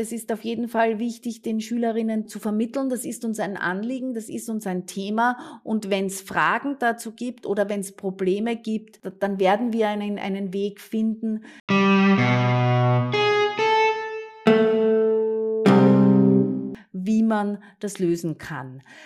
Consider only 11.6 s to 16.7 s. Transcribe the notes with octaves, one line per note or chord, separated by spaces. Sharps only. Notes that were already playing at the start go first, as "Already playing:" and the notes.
G3
B2
G#4
A4
A3
G#2 C3 G3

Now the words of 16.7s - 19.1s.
wie man das lösen kann.